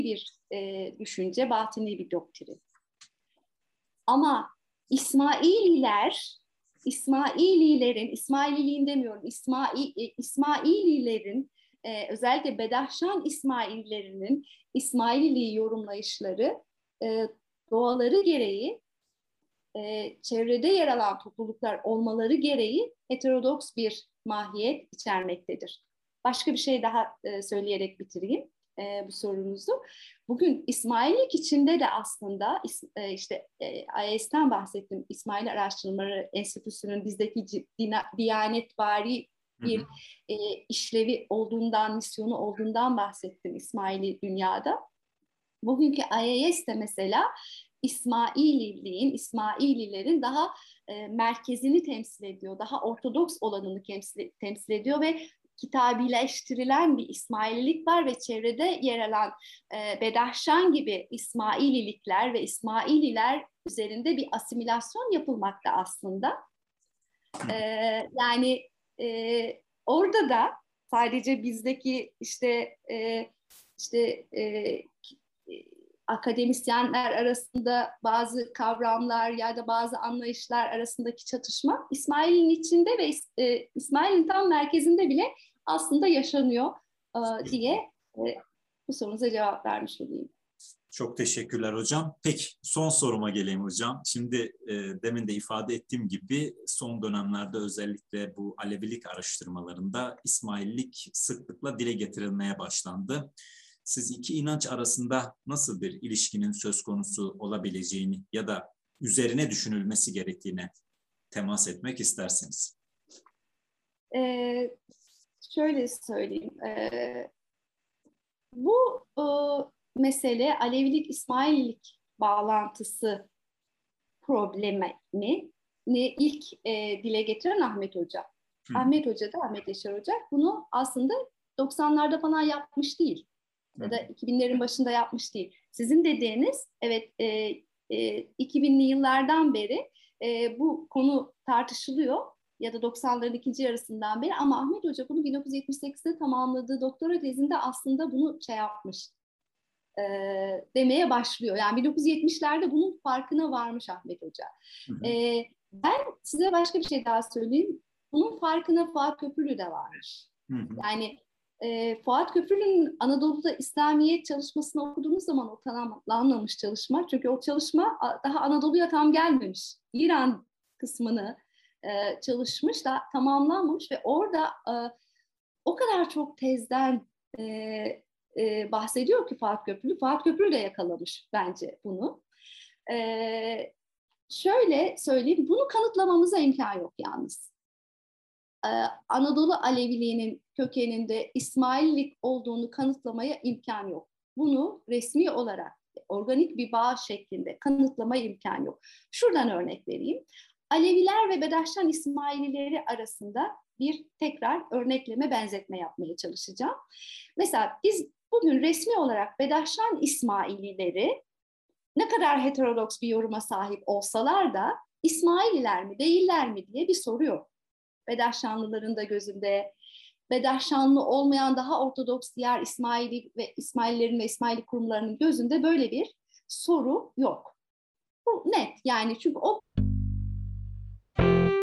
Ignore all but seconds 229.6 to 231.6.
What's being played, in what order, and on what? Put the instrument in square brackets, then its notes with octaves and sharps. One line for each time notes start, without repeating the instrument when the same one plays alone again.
[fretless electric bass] G1
[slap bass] F1 F3 [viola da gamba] G4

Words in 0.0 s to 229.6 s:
bir e, düşünce, batini bir doktrin. Ama İsmaililer, İsmaililerin, İsmaililiğin demiyorum, İsmail, e, İsmaililerin e, özellikle Bedahşan İsmaillerinin İsmaililiği yorumlayışları e, doğaları gereği e, çevrede yer alan topluluklar olmaları gereği heterodoks bir mahiyet içermektedir. Başka bir şey daha e, söyleyerek bitireyim. E, bu sorunuzu. Bugün İsmaillik içinde de aslında e, işte e, IS'ten bahsettim. İsmail Araştırmaları Enstitüsü'nün bizdeki diyanetvari bir e, işlevi olduğundan, misyonu olduğundan bahsettim İsmaili dünyada. Bugünkü IAS de mesela İsmaililiğin, İsmaililerin daha e, merkezini temsil ediyor, daha ortodoks olanını temsil, temsil ediyor ve kitabileştirilen bir İsmaililik var ve çevrede yer alan e, Bedahşan gibi İsmaililikler ve İsmaililer üzerinde bir asimilasyon yapılmakta aslında. E, yani e, orada da sadece bizdeki işte e, işte e, akademisyenler arasında bazı kavramlar ya da bazı anlayışlar arasındaki çatışma İsmail'in içinde ve e, İsmail'in tam merkezinde bile aslında yaşanıyor e, diye e, bu sorunuza cevap vermiş olayım. Çok teşekkürler hocam. Peki son soruma geleyim hocam. Şimdi e, demin de ifade ettiğim gibi son dönemlerde özellikle bu Alevilik araştırmalarında İsmaillik sıklıkla dile getirilmeye başlandı siz iki inanç arasında nasıl bir ilişkinin söz konusu olabileceğini ya da üzerine düşünülmesi gerektiğine temas etmek isterseniz. Ee, şöyle söyleyeyim. Ee, bu e, mesele Alevilik İsmaililik bağlantısı problemi ni ilk e, dile getiren Ahmet Hoca. Hı. Ahmet Hoca da Ahmet Yaşar Hoca bunu aslında 90'larda falan yapmış değil ya da 2000'lerin başında yapmış değil. Sizin dediğiniz evet e, e, 2000'li yıllardan beri e, bu konu tartışılıyor ya da 90'ların ikinci yarısından beri ama Ahmet Hoca bunu 1978'de tamamladığı doktora tezinde aslında bunu şey yapmış e, demeye başlıyor. Yani 1970'lerde bunun farkına varmış Ahmet Hoca. Hı hı. E, ben size başka bir şey daha söyleyeyim. Bunun farkına Fuat Köprülü de varmış. Hı hı. Yani e, Fuat Köprülü'nün Anadolu'da İslamiyet çalışmasını okuduğunuz zaman o tamamlanmamış çalışma. Çünkü o çalışma daha Anadolu'ya tam gelmemiş. İran kısmını e, çalışmış da tamamlanmamış ve orada e, o kadar çok tezden e, e, bahsediyor ki Fuat Köprülü. Fuat Köprülü de yakalamış bence bunu. E, şöyle söyleyeyim, bunu kanıtlamamıza imkan yok yalnız. Ee, Anadolu Aleviliğinin kökeninde İsmaillik olduğunu kanıtlamaya imkan yok. Bunu resmi olarak organik bir bağ şeklinde kanıtlamaya imkan yok. Şuradan örnek vereyim. Aleviler ve Bedaştan İsmailileri arasında bir tekrar örnekleme benzetme yapmaya çalışacağım. Mesela biz bugün resmi olarak Bedaştan İsmailileri ne kadar heterodoks bir yoruma sahip olsalar da İsmaililer mi değiller mi diye bir soru yok. Bedaşşanlıların da gözünde, Bedaşşanlı olmayan daha ortodoks diğer İsmaili ve İsmaillerin ve İsmaili kurumlarının gözünde böyle bir soru yok. Bu net yani çünkü o